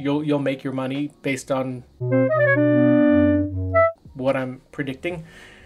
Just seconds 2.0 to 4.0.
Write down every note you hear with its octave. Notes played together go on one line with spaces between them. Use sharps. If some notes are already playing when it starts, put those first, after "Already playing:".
Already playing: B2
C4 C5
B2 D#5
D5
C#5
D4 D5
B3
F#2
F#2
E5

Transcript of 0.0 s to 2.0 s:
You'll, you'll make your money based on